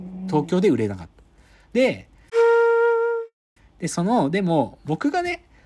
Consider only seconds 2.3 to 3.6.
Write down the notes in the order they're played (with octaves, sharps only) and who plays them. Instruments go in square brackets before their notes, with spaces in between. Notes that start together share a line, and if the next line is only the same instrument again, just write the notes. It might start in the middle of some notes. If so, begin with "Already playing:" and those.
[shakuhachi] A#4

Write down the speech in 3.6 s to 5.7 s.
で、その、でも、僕がね、